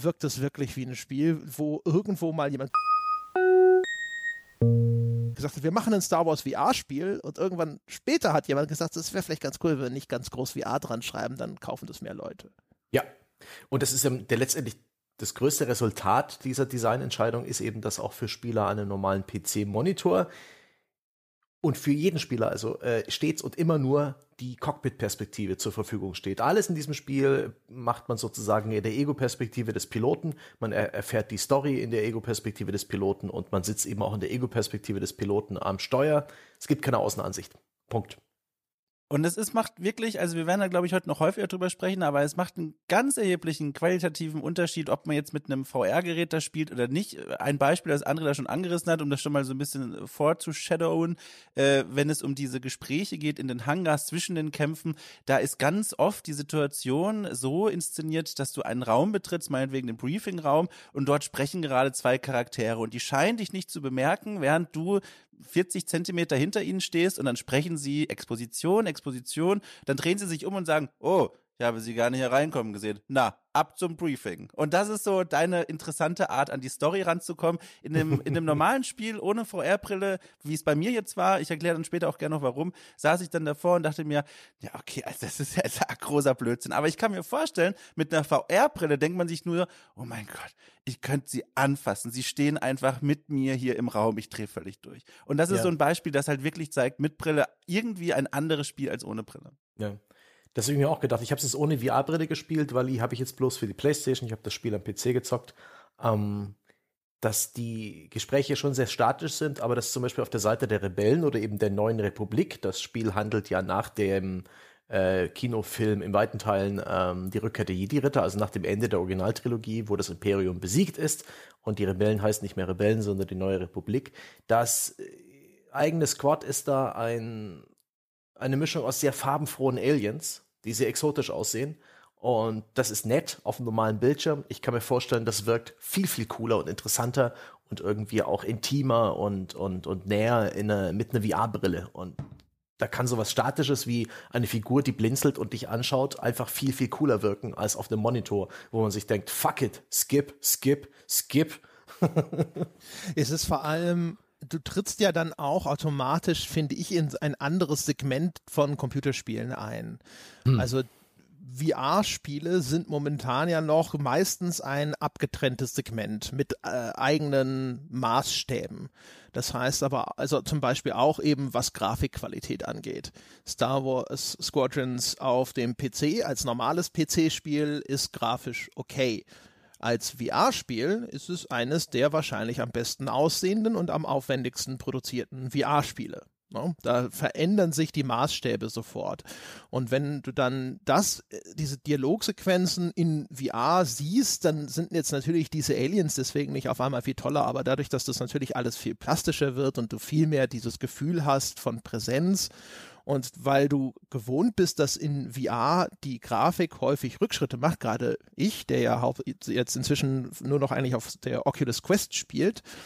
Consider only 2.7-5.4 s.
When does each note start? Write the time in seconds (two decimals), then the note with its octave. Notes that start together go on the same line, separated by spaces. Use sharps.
2.74 D#6
3.36 F#4
3.84 A#6
4.62 A#2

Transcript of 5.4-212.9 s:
gesagt hat, wir machen ein Star Wars VR-Spiel und irgendwann später hat jemand gesagt, das wäre vielleicht ganz cool, wenn wir nicht ganz groß VR dran schreiben, dann kaufen das mehr Leute. Ja. Und das ist der letztendlich das größte Resultat dieser Designentscheidung ist eben, dass auch für Spieler an einem normalen PC-Monitor und für jeden Spieler also äh, stets und immer nur die Cockpit-Perspektive zur Verfügung steht. Alles in diesem Spiel macht man sozusagen in der Ego-Perspektive des Piloten. Man er erfährt die Story in der Ego-Perspektive des Piloten und man sitzt eben auch in der Ego-Perspektive des Piloten am Steuer. Es gibt keine Außenansicht. Punkt. Und es ist, macht wirklich, also wir werden da glaube ich heute noch häufiger drüber sprechen, aber es macht einen ganz erheblichen qualitativen Unterschied, ob man jetzt mit einem VR-Gerät da spielt oder nicht. Ein Beispiel, das andere da schon angerissen hat, um das schon mal so ein bisschen vorzushadowen, äh, wenn es um diese Gespräche geht in den Hangars zwischen den Kämpfen, da ist ganz oft die Situation so inszeniert, dass du einen Raum betrittst, meinetwegen den Briefingraum, und dort sprechen gerade zwei Charaktere und die scheinen dich nicht zu bemerken, während du 40 Zentimeter hinter ihnen stehst und dann sprechen sie Exposition, Exposition, dann drehen sie sich um und sagen, oh, ich habe sie gar nicht hereinkommen gesehen. Na, ab zum Briefing. Und das ist so deine interessante Art, an die Story ranzukommen. In dem, in dem normalen Spiel ohne VR-Brille, wie es bei mir jetzt war, ich erkläre dann später auch gerne noch warum, saß ich dann davor und dachte mir, ja, okay, also das ist ja ein großer Blödsinn. Aber ich kann mir vorstellen, mit einer VR-Brille denkt man sich nur, oh mein Gott, ich könnte sie anfassen. Sie stehen einfach mit mir hier im Raum. Ich drehe völlig durch. Und das ist ja. so ein Beispiel, das halt wirklich zeigt, mit Brille irgendwie ein anderes Spiel als ohne Brille. Ja. Das habe ich mir auch gedacht. Ich habe es ohne VR-Brille gespielt, weil die habe ich jetzt bloß für die Playstation. Ich habe das Spiel am PC gezockt. Ähm, dass die Gespräche schon sehr statisch sind, aber dass zum Beispiel auf der Seite der Rebellen oder eben der Neuen Republik, das Spiel handelt ja nach dem äh, Kinofilm in weiten Teilen ähm, die Rückkehr der Jedi-Ritter, also nach dem Ende der Originaltrilogie, wo das Imperium besiegt ist und die Rebellen heißen nicht mehr Rebellen, sondern die Neue Republik. Das äh, eigene Squad ist da ein eine Mischung aus sehr farbenfrohen Aliens, die sehr exotisch aussehen. Und das ist nett auf dem normalen Bildschirm. Ich kann mir vorstellen, das wirkt viel, viel cooler und interessanter und irgendwie auch intimer und, und, und näher in eine, mit einer VR-Brille. Und da kann sowas Statisches wie eine Figur, die blinzelt und dich anschaut, einfach viel, viel cooler wirken als auf dem Monitor, wo man sich denkt, fuck it, skip, skip, skip. es ist vor allem du trittst ja dann auch automatisch, finde ich, in ein anderes Segment von Computerspielen ein. Hm. Also VR-Spiele sind momentan ja noch meistens ein abgetrenntes Segment mit äh, eigenen Maßstäben. Das heißt aber, also zum Beispiel auch eben, was Grafikqualität angeht. Star Wars Squadrons auf dem PC als normales PC-Spiel ist grafisch okay. Als VR-Spiel ist es eines der wahrscheinlich am besten aussehenden und am aufwendigsten produzierten VR-Spiele. Ne? Da verändern sich die Maßstäbe sofort. Und wenn du dann das, äh, diese Dialogsequenzen in VR siehst, dann sind jetzt natürlich diese Aliens deswegen nicht auf einmal viel toller, aber dadurch, dass das natürlich alles viel plastischer wird und du viel mehr dieses Gefühl hast von Präsenz und weil du gewohnt bist, dass in VR die Grafik häufig Rückschritte macht, gerade ich, der ja jetzt inzwischen nur noch eigentlich auf der Oculus Quest spielt